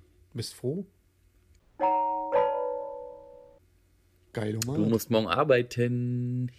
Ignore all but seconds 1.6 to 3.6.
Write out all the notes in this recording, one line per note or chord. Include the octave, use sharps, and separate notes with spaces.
D#4 C#5 F#5 A#5
B4 C#5 D5 A5 B5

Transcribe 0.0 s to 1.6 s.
Bist froh?